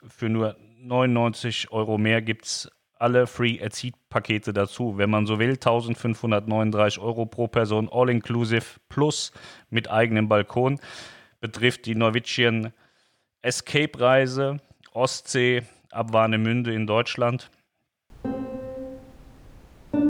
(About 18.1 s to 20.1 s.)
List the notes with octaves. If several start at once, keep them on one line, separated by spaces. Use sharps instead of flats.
C4
D4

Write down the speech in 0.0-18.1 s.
für nur 99 Euro mehr gibt es alle Free Seat Pakete dazu. Wenn man so will, 1539 Euro pro Person, all inclusive plus mit eigenem Balkon. Betrifft die Norwegian Escape Reise, Ostsee ab Warnemünde in Deutschland.